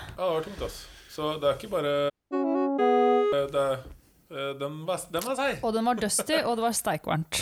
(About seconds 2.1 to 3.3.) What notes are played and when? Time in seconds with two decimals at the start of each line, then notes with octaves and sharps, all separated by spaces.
2.32 C#4 F#4
2.44 E4
2.55 F#4
2.79 B3 G#4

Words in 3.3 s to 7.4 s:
det er, eh, Den var, den var seig. Og den var dusty, og det var steikvarmt.